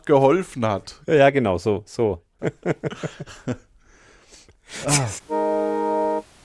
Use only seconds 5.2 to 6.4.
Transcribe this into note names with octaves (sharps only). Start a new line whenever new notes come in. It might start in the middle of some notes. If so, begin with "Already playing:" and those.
G#3 D#4 A#4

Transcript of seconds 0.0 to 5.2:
geholfen hat. Ja, genau, so, so. das